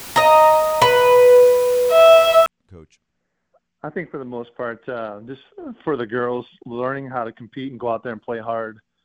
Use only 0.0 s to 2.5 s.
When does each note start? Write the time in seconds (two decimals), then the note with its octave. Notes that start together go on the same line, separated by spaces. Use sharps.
0.16 D#5 A#5
0.82 B4
1.92 E5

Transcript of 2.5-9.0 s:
Coach? I think for the most part, uh, just for the girls, learning how to compete and go out there and play hard